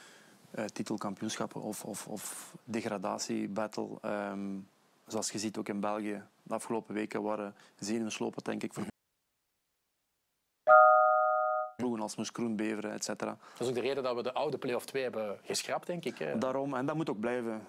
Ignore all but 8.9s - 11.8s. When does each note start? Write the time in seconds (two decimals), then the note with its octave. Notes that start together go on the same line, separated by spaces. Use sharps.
10.67 D#5 F#5 D#6 F6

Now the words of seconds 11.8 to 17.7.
ploegen als Moes Kroen, Beveren, etc. Dat is ook de reden dat we de oude play-off 2 hebben geschrapt, denk ik. Hè? Daarom, en dat moet ook blijven.